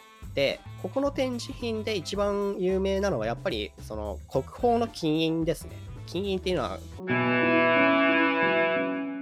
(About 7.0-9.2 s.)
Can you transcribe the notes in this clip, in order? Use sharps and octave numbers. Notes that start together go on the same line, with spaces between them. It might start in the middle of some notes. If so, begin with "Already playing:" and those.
Already playing: F#3
B2 E3
E4
C#4
E4
F#3
C#4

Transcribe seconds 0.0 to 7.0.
で、ここの展示品で一番有名なのはやっぱりその国宝の金印ですね。金印っていうのは